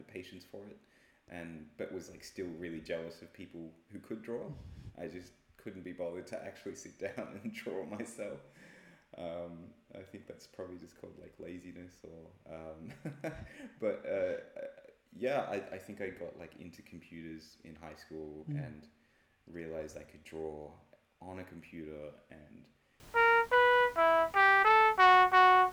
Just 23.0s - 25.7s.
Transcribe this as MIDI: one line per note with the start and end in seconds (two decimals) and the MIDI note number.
23.15 23.40 70
23.52 23.85 71
23.96 24.24 64
24.35 24.61 67
24.65 24.90 69
24.99 25.24 66
25.33 25.65 66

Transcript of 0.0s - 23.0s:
patience for it. And but was like still really jealous of people who could draw. I just couldn't be bothered to actually sit down and draw myself. Um, I think that's probably just called like laziness or, um, but uh, yeah, I, I think I got like into computers in high school mm. and realized I could draw on a computer and